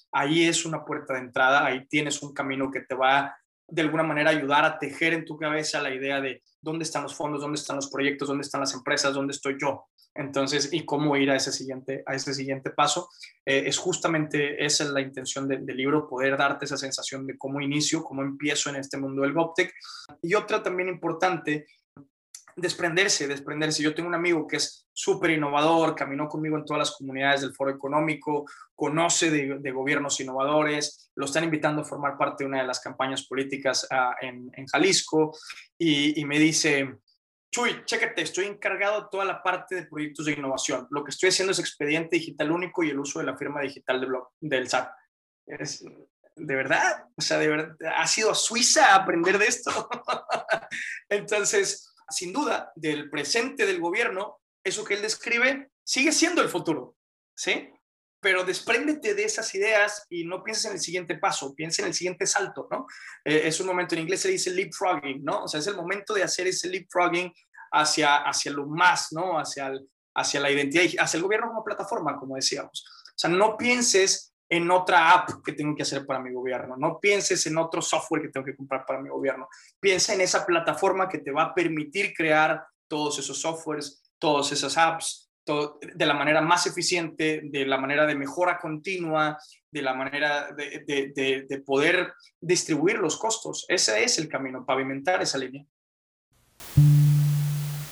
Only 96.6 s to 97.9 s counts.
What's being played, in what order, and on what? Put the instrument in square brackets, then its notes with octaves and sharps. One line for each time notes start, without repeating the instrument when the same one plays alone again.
[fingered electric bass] D3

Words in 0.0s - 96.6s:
Ahí es una puerta de entrada, ahí tienes un camino que te va de alguna manera ayudar a tejer en tu cabeza la idea de dónde están los fondos, dónde están los proyectos, dónde están las empresas, dónde estoy yo. Entonces, y cómo ir a ese siguiente, a ese siguiente paso. Eh, es justamente esa es la intención del libro, poder darte esa sensación de cómo inicio, cómo empiezo en este mundo del GovTech. Y otra también importante desprenderse, desprenderse. Yo tengo un amigo que es súper innovador, caminó conmigo en todas las comunidades del foro económico, conoce de, gobiernos innovadores, lo están invitando a formar parte de una de las campañas políticas ah, en, Jalisco y, me dice, Chuy, chécate, estoy encargado de toda la parte de proyectos de innovación. Lo que estoy haciendo es expediente digital único y el uso de la firma digital del SAT. Es, de verdad, o sea, de verdad, ha sido Suiza a aprender de esto. Entonces, sin duda, del presente del gobierno, eso que él describe sigue siendo el futuro, ¿sí? Pero despréndete de esas ideas y no pienses en el siguiente paso, piensa en el siguiente salto, ¿no? Eh, es un momento, en inglés se dice leapfrogging, ¿no? O sea, es el momento de hacer ese leapfrogging hacia, hacia lo más, ¿no? Hacia, hacia la identidad, hacia el gobierno como plataforma, como decíamos. O sea, no pienses en otra app que tengo que hacer para mi gobierno, no pienses en otro software que tengo que comprar para mi gobierno, piensa en esa plataforma que te va a permitir crear todos esos softwares, todas esas apps, de la manera más eficiente, de la manera de mejora continua, de la manera de, poder distribuir los costos. Ese es el camino, pavimentar esa línea.